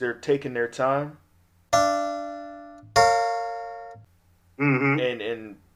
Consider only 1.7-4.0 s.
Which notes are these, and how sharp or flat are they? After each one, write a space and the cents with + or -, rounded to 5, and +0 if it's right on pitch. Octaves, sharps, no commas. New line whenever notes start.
D4 +0 F5 -40
A#4 -35 C#5 +0 F5 +0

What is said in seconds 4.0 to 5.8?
Mhm. and and